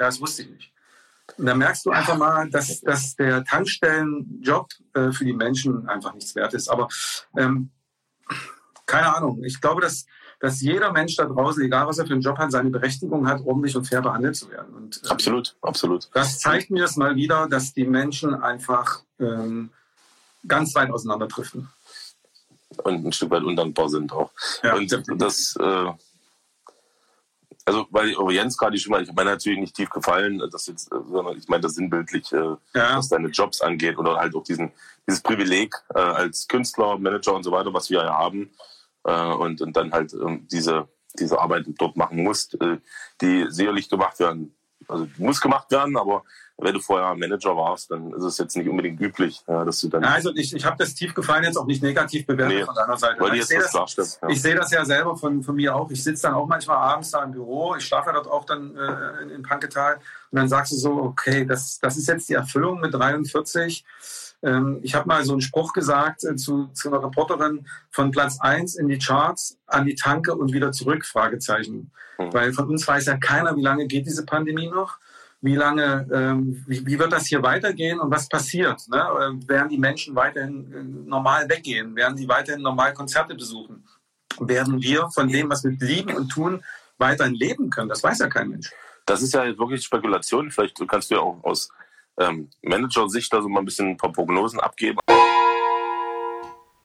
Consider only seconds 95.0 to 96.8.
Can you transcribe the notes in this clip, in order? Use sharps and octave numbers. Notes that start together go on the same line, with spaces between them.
F4 A#4 G#5 B5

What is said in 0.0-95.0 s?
Das wusste ich nicht. Und da merkst du einfach mal, dass, dass der Tankstellenjob äh, für die Menschen einfach nichts wert ist. Aber ähm, keine Ahnung. Ich glaube, dass, dass jeder Mensch da draußen, egal was er für einen Job hat, seine Berechtigung hat, ordentlich und fair behandelt zu werden. Und, äh, absolut, absolut. Das zeigt mir das mal wieder, dass die Menschen einfach ähm, ganz weit auseinanderdriften und ein Stück weit undankbar sind auch. Ja. Und das, äh, also weil Jens gerade schon mal, ich meine natürlich nicht tief gefallen, das jetzt, sondern ich meine das sinnbildlich, äh, ja. was deine Jobs angeht oder halt auch diesen dieses Privileg äh, als Künstler, Manager und so weiter, was wir ja haben äh, und und dann halt äh, diese diese Arbeit dort machen musst, äh, die sicherlich gemacht werden, also muss gemacht werden, aber wenn du vorher Manager warst, dann ist es jetzt nicht unbedingt üblich, ja, dass du dann. Also ich, ich habe das Tiefgefallen jetzt auch nicht negativ bewertet nee, von deiner Seite. Weil ich sehe das, ja. ich sehe das ja selber von, von mir auch. Ich sitze dann auch manchmal abends da im Büro, ich schlafe ja dort auch dann äh, in, in Panketal und dann sagst du so, okay, das, das ist jetzt die Erfüllung mit 43. Ähm, ich habe mal so einen Spruch gesagt äh, zu, zu einer Reporterin von Platz eins in die Charts, an die Tanke und wieder zurück, Fragezeichen. Hm. Weil von uns weiß ja keiner, wie lange geht diese Pandemie noch wie lange, ähm, wie, wie wird das hier weitergehen und was passiert? Ne? Äh, werden die Menschen weiterhin äh, normal weggehen? Werden sie weiterhin normal Konzerte besuchen? Werden wir von dem, was wir lieben und tun, weiterhin leben können? Das weiß ja kein Mensch. Das ist ja wirklich Spekulation. Vielleicht kannst du ja auch aus ähm, Manager-Sicht da so mal ein bisschen ein paar Prognosen abgeben.